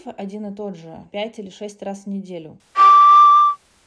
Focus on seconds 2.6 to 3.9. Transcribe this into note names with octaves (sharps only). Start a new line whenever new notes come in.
D6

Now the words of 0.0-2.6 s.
один и тот же, пять или шесть раз в неделю.